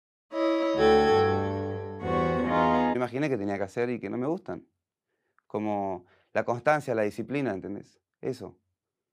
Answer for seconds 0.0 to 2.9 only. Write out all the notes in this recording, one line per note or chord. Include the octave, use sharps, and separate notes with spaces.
E4 C#5 D#5
D2 F#4 A4 G5 G#6
G2
E2 G3 B3 F#4 C5 C#6
B3 D#4 F4 G#4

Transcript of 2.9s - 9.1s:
imaginé que tenía que hacer y que no me gustan. Como la constancia, la disciplina, ¿entendés? Eso.